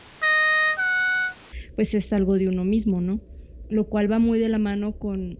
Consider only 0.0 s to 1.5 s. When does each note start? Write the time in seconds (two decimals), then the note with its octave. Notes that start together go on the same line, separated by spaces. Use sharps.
0.23 D#5
0.78 F#5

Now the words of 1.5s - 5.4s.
pues es algo de uno mismo, ¿no? Lo cual va muy de la mano con